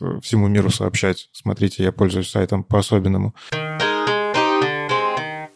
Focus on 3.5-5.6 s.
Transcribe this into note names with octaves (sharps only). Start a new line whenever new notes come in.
D#3
G#3 D#4 A#4
G#3
C4 D#4 G4
D3
G#3 C4
D#3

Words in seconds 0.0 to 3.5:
всему миру сообщать, смотрите, я пользуюсь сайтом по-особенному.